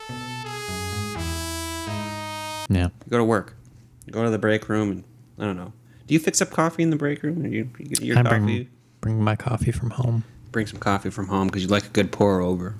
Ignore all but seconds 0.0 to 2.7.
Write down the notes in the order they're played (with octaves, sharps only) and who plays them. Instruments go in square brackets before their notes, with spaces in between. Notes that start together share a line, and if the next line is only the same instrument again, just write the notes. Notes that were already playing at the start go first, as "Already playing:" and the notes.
Already playing: [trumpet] A4
[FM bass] B2
[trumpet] G#4
[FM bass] F#2
G#2
[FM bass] E2 [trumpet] E4
[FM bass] G#2 [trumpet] D#4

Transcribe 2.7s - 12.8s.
Yeah. You go to work, you go to the break room, and I don't know. Do you fix up coffee in the break room? Or you, you get your I coffee? bring, bring my coffee from home. bring some coffee from home because you like a good pour over.